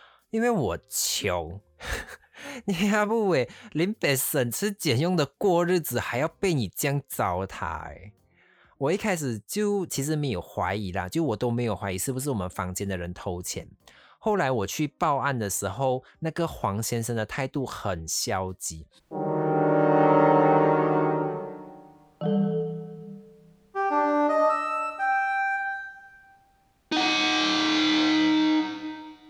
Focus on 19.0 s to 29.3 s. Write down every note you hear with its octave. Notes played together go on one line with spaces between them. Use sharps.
D3 D#3 F#3 G3 D4
E3 G3 A4
G4
D4
D#5
E6
G5
D#4 F#5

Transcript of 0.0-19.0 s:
因为我穷，你还不为林北省吃俭用的过日子，还要被你这样糟蹋。我一开始就其实没有怀疑啦，就我都没有怀疑是不是我们房间的人偷钱。后来我去报案的时候，那个黄先生的态度很消极，